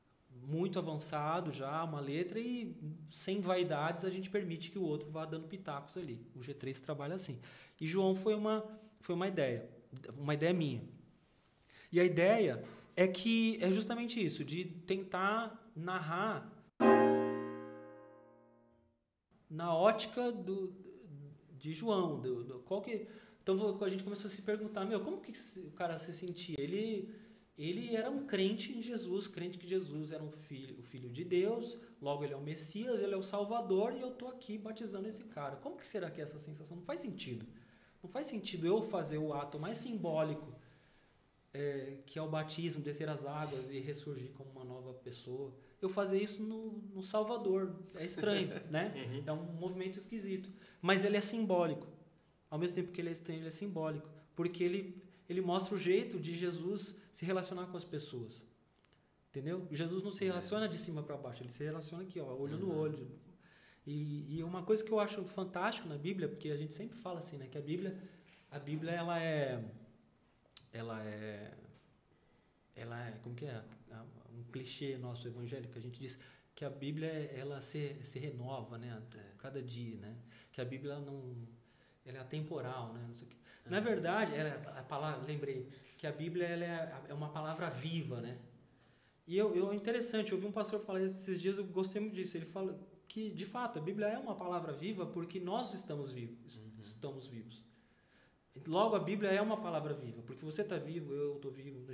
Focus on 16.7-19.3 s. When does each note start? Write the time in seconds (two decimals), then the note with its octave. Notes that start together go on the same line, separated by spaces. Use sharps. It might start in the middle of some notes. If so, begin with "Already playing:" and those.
16.80 A#2 D#4 G4 C5 D#5 G#5